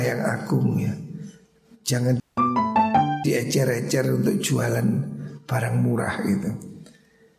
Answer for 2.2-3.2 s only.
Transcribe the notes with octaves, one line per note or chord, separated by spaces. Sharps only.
B2 D6
A3 B5
A3 A5
D3 G5